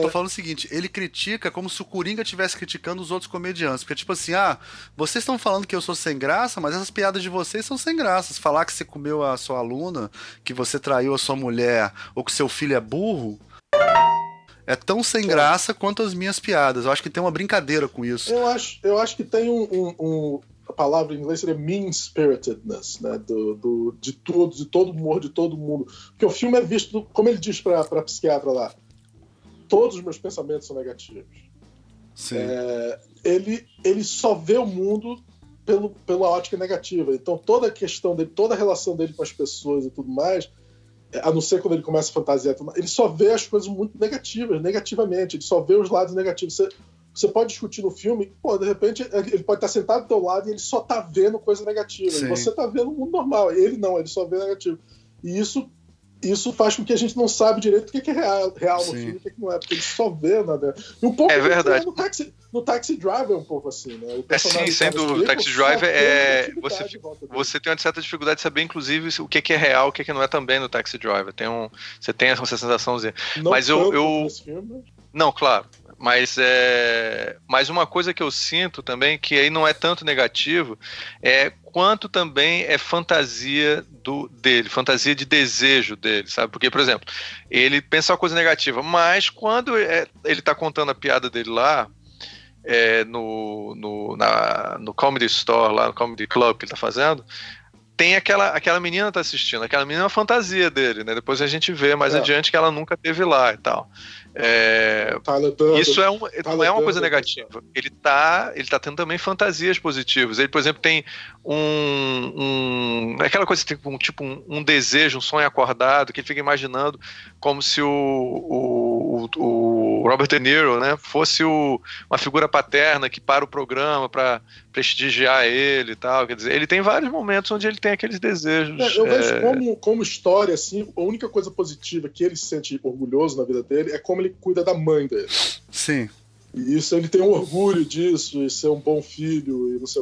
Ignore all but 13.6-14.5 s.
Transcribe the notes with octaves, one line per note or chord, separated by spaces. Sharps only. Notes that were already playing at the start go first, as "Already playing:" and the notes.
D5
F5
E5
A#5